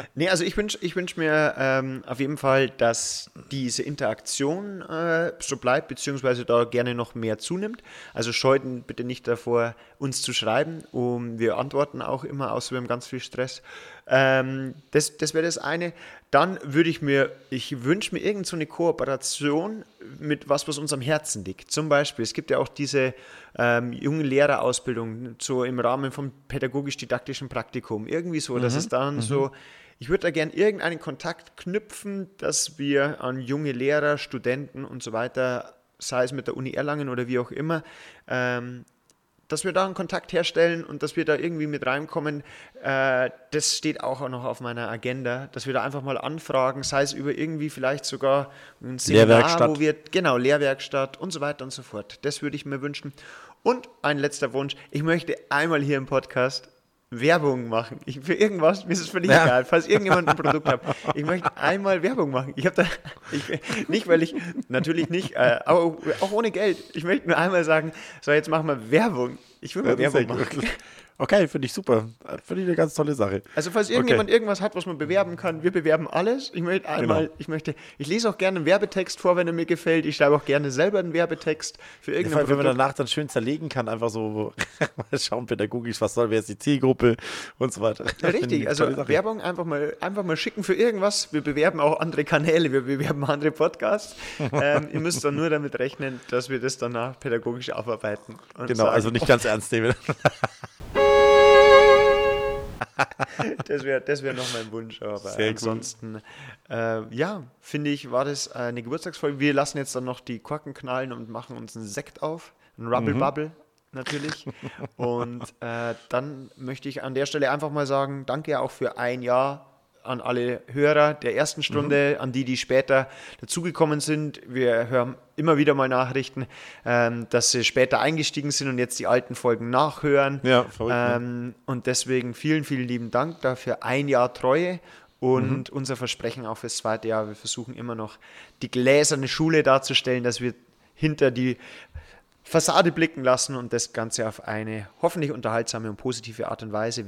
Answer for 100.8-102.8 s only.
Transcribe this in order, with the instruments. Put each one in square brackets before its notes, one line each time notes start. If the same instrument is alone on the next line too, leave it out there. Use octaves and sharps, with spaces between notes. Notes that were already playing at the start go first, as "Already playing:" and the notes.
[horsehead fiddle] G#4 C#5